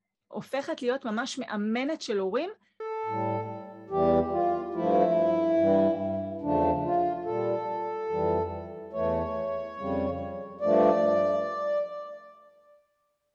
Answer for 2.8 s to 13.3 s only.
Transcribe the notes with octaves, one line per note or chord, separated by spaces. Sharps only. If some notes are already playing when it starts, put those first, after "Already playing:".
Already playing: A4
A2 G3
E2 E3 G3 G4
F4
G2 F3 A3 E4
G2 E3 G3
E2 C#3 F3 A3 D4
F4
A#2 G3 A4
F2 E3 G3
E2 E3 A3 C#5
F2 C#3 G3
G2 F3 A3 D5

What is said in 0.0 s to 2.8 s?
הופכת להיות ממש מאמנת של הורים,